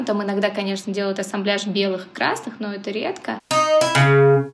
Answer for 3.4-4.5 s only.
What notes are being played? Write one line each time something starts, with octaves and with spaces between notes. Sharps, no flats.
D#4
E4
C#3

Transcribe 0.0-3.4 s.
Там иногда, конечно, делают ассамбляж белых и красных, но это редко.